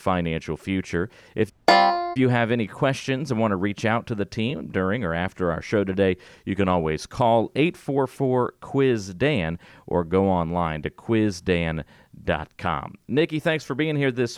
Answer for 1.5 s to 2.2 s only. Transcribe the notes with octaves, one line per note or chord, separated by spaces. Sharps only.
G3 C4 F4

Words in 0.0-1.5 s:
financial future. If